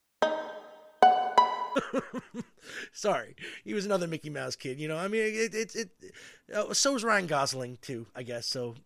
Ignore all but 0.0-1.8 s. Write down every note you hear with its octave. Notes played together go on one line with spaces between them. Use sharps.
D#4
F#5
B5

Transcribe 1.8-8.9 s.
Sorry, he was another Mickey Mouse kid. You know, I mean, it it, it uh, so was Ryan Gosling too. I guess so.